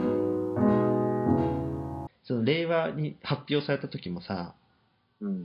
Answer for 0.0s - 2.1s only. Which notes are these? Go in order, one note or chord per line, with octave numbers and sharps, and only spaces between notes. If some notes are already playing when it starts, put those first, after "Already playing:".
Already playing: G#2 F#3 B3
B2 G#3 D#4
E2 C#3 E3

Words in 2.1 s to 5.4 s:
その令和に発表された時もさ、うん。